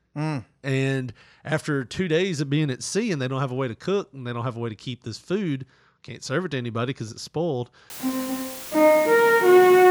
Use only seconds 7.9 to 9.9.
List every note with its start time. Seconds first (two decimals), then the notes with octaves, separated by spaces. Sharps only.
8.01 C4
8.73 D#4
9.09 A#4
9.45 F#4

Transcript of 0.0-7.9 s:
Mm. And after two days of being at sea, and they don't have a way to cook, and they don't have a way to keep this food, can't serve it to anybody because it's spoiled.